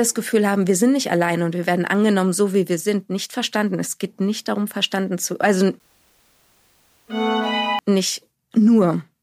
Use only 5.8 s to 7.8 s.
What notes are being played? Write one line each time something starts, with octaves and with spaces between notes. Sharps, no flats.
A3 B3 F#5
D#5 G#5 B5